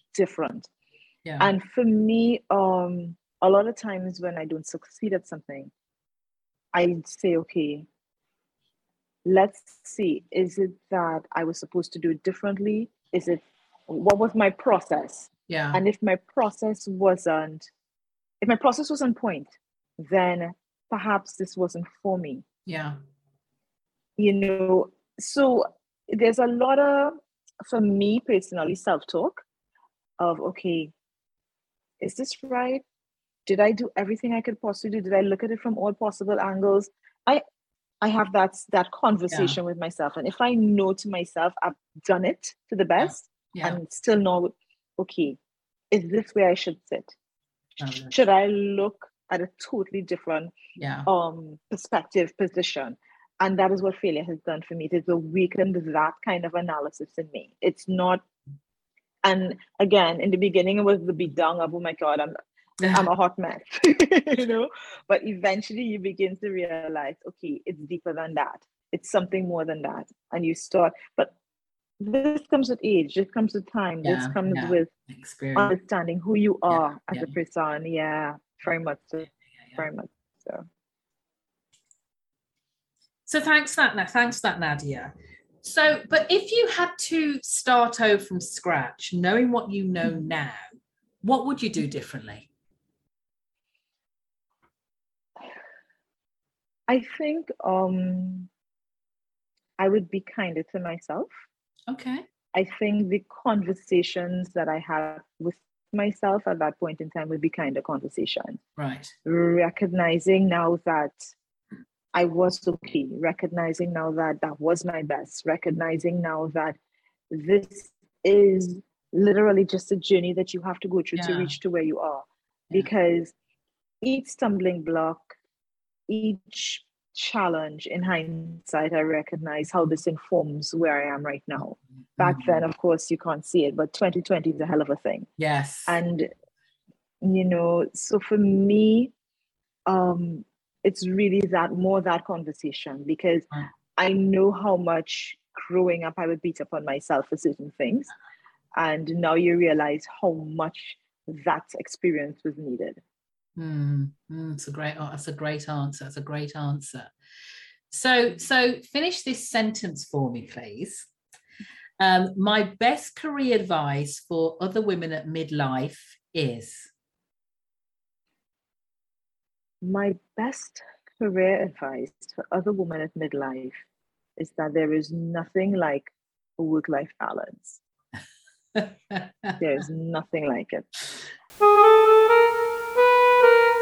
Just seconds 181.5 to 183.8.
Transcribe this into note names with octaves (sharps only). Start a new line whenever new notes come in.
G#4
G#4
A4
A4
A#4
B4
A#4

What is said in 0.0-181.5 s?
different yeah. and for me um a lot of times when i don't succeed at something i say okay let's see is it that i was supposed to do it differently? Is it what was my process? Yeah. And if my process wasn't if my process was on point then perhaps this wasn't for me. Yeah. You know so there's a lot of for me personally self-talk of okay is this right did i do everything i could possibly do did i look at it from all possible angles i I have that that conversation yeah. with myself. And if I know to myself I've done it to the best yeah. Yeah. and still know, okay, is this where I should sit? Should I look at a totally different um perspective position? And that is what failure has done for me. It has awakened that kind of analysis in me. It's not and again, in the beginning, it was the beat down of, oh my God, I'm I'm a hot mess, you know. But eventually you begin to realize, okay, it's deeper than that. It's something more than that. And you start, but this comes with age, this comes with time, yeah, this comes yeah. with Experience. understanding who you are yeah, as a person. Yeah, very much so. Very much so. So thanks for that. Thanks that, Nadia. So, but if you had to start over from scratch, knowing what you know mm-hmm. now, what would you do differently? I think um, I would be kinder to myself. Okay. I think the conversations that I had with myself at that point in time would be kind of conversations. Right. Recognizing now that I was okay, recognizing now that that was my best, recognizing now that this is literally just a journey that you have to go through yeah. to reach to where you are. Yeah. Because each stumbling block each challenge in hindsight, I recognize how this informs where I am right now. Back mm-hmm. then, of course, you can't see it, but 2020 is a hell of a thing. Yes. And, you know, so for me, um, it's really that more that conversation because mm. I know how much growing up I would beat up on myself for certain things. And now you realize how much that experience was needed. Mm, mm, it's a great. That's a great answer. That's a great answer. So, so finish this sentence for me, please. Um, my best career advice for other women at midlife is. My best career advice for other women at midlife is that there is nothing like a work life balance. There's nothing like it.